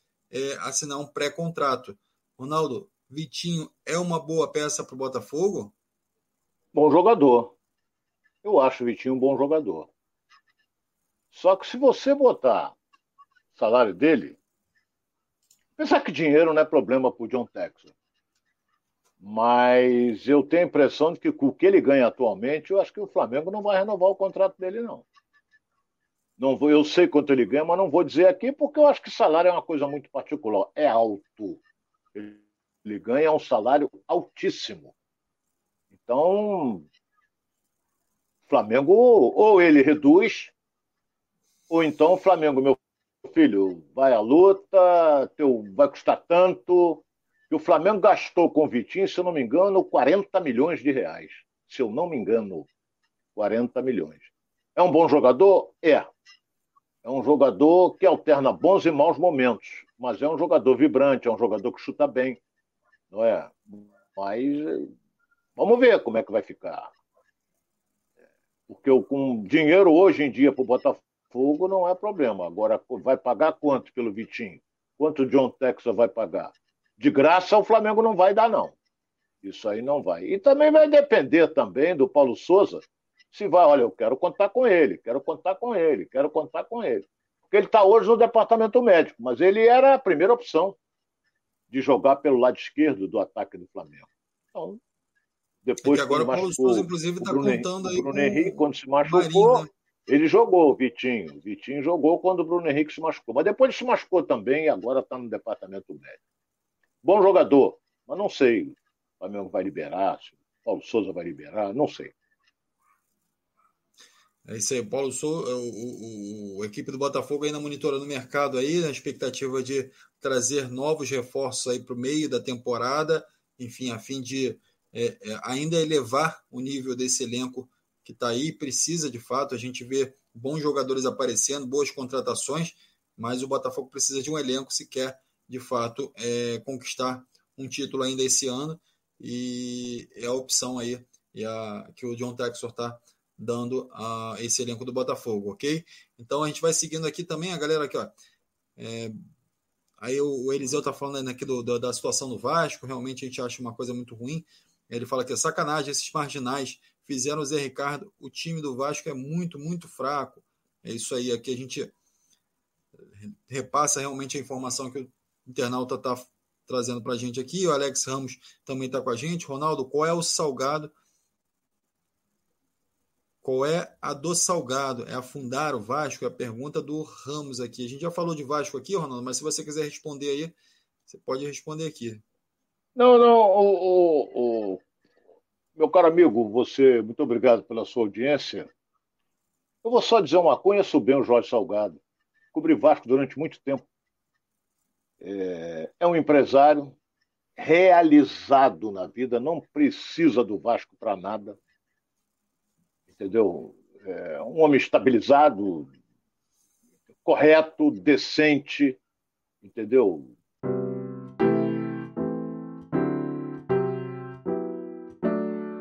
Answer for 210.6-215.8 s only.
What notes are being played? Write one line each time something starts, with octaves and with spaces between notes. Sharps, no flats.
C3 G3 B3 F#4
C3 E3 A3 E4 G4
E3 A3 C4 G4
D3 F#3 C4 E4 G4
C3 F#3 C4 G4
F#3 B3 E4 G4
F#3 A3 D4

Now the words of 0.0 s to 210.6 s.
é, assinar um pré-contrato. Ronaldo, Vitinho é uma boa peça para o Botafogo? Bom jogador. Eu acho o Vitinho um bom jogador. Só que se você botar o salário dele, Pensar que dinheiro não é problema para o John Texas. Mas eu tenho a impressão de que com o que ele ganha atualmente, eu acho que o Flamengo não vai renovar o contrato dele, não. não vou, eu sei quanto ele ganha, mas não vou dizer aqui, porque eu acho que salário é uma coisa muito particular. É alto. Ele ganha um salário altíssimo. Então, Flamengo, ou ele reduz, ou então Flamengo, meu filho, vai à luta, teu, vai custar tanto. O Flamengo gastou com o Vitinho, se eu não me engano, 40 milhões de reais. Se eu não me engano, 40 milhões. É um bom jogador? É. É um jogador que alterna bons e maus momentos, mas é um jogador vibrante, é um jogador que chuta bem, não é? Mas vamos ver como é que vai ficar. Porque com dinheiro hoje em dia para o Botafogo Fogo não é problema. Agora, vai pagar quanto pelo Vitinho? Quanto o John Texas vai pagar? De graça o Flamengo não vai dar, não. Isso aí não vai. E também vai depender também do Paulo Souza, se vai, olha, eu quero contar com ele, quero contar com ele, quero contar com ele. Porque ele está hoje no departamento médico, mas ele era a primeira opção de jogar pelo lado esquerdo do ataque do Flamengo. Então, depois é agora o Paulo Souza, inclusive, está contando aí. O Bruno Henrique, quando se machucou, Marinho, né? Ele jogou, o Vitinho. O Vitinho jogou quando o Bruno Henrique se machucou. Mas depois ele se machucou também e agora está no departamento médico. Bom jogador, mas não sei. O Flamengo vai liberar, se o Paulo Souza vai liberar, não sei. É isso aí, Paulo Souza, o, o, o, a equipe do Botafogo ainda monitorando o mercado aí, na expectativa de trazer novos reforços aí para o meio da temporada, enfim, a fim de é, é, ainda elevar o nível desse elenco que está aí, precisa de fato, a gente vê bons jogadores aparecendo, boas contratações, mas o Botafogo precisa de um elenco se quer, de fato, é, conquistar um título ainda esse ano, e é a opção aí a, que o John Texor está dando a esse elenco do Botafogo, ok? Então a gente vai seguindo aqui também, a galera aqui, ó. É, aí o, o Eliseu tá falando aqui do, do, da situação do Vasco, realmente a gente acha uma coisa muito ruim. Ele fala que é sacanagem, esses marginais fizeram o Zé Ricardo, o time do Vasco é muito, muito fraco. É isso aí, aqui a gente repassa realmente a informação que o internauta está trazendo para a gente aqui. O Alex Ramos também está com a gente. Ronaldo, qual é o salgado qual é a do Salgado? É afundar o Vasco? É a pergunta do Ramos aqui. A gente já falou de Vasco aqui, Ronaldo, mas se você quiser responder aí, você pode responder aqui. Não, não, o, o, o, meu caro amigo, você, muito obrigado pela sua audiência. Eu vou só dizer uma coisa, conheço bem o Jorge Salgado. Cobri Vasco durante muito tempo. É, é um empresário realizado na vida, não precisa do Vasco para nada entendeu? É, um homem estabilizado, correto, decente, entendeu?